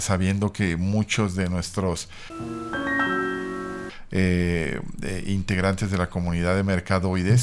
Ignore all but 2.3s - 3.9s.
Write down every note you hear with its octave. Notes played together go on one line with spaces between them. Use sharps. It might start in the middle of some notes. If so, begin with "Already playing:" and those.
Already playing: E4 E6
A#2
C#4 G6
A#6
E6 G6
F#3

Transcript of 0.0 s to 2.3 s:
sabiendo que muchos de nuestros